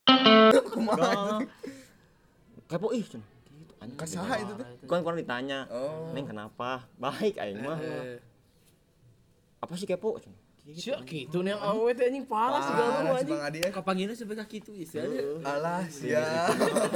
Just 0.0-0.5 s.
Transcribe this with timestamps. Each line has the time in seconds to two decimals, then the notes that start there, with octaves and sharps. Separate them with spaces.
0.09 C4
0.26 A3